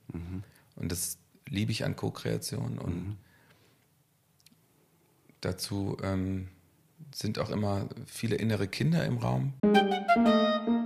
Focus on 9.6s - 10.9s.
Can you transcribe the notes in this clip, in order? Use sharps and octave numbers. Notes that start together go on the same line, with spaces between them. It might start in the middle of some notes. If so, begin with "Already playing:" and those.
G#3
G3 G5
F#5
F5
A#3
A3 D#5
A#3